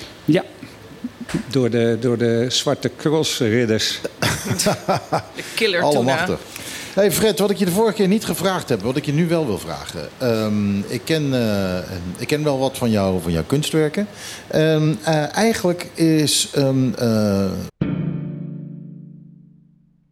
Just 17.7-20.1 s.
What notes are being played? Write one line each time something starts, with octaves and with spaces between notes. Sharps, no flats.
D3 F3 A3 C#4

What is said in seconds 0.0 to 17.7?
Ja, door de, door de Zwarte Cross-ridders. De killer tuna. Allemachtig. Hey Fred, wat ik je de vorige keer niet gevraagd heb, wat ik je nu wel wil vragen. Ehm, ik, ken, eh, ik ken wel wat van, jou, van jouw kunstwerken. Ehm, eh, eigenlijk is, ehm, eh,